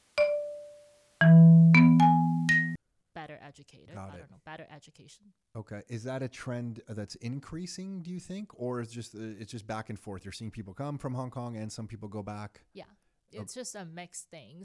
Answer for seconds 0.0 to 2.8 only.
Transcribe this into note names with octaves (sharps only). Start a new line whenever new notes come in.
D5
E3
B3
G#5
A#6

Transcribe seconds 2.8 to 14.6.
better educated. Got I it. don't know, better education. Okay, is that a trend that's increasing? Do you think, or is just uh, it's just back and forth? You're seeing people come from Hong Kong and some people go back. Yeah. It's just a mixed thing.